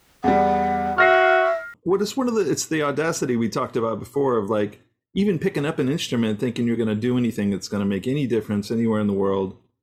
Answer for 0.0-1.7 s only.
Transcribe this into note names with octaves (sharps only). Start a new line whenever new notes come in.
E2 G3 F#5
F#4 E5 F6 A#6 C7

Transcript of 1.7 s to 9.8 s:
Well, it's one of the it's the audacity we talked about before of like even picking up an instrument thinking you're going to do anything that's going to make any difference anywhere in the world